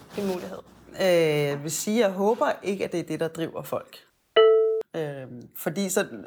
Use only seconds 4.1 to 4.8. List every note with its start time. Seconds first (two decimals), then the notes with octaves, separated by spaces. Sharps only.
4.36 A4 E5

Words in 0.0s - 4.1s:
en mulighed. Øh, vil sige, jeg håber ikke, at det er det, der driver folk.